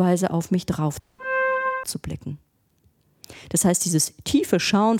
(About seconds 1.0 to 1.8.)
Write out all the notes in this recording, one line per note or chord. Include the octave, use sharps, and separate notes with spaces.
C5